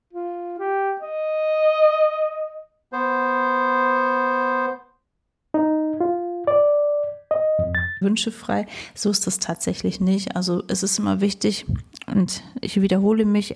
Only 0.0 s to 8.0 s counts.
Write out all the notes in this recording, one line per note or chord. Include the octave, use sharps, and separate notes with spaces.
F4
G4
D#5
B3 C5
D#4
F4
D5
D#5
F2
A6